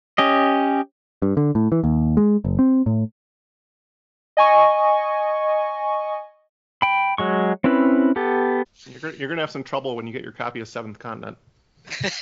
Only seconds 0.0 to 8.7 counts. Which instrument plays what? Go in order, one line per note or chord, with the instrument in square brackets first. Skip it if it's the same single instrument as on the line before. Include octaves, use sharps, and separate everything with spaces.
[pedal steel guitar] C#4 G4 D#5
[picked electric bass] G2
D3
A2
E3
D#2
G#3
F#1
C4
A2
[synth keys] D#5 G#5 C#6
[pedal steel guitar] G5 B5
F#3 G#3 C#6
C4 C#4 E4 B4
B3 G4 A4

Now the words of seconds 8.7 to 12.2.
you're gonna, you're gonna have some trouble when you get your copy of Seventh Continent.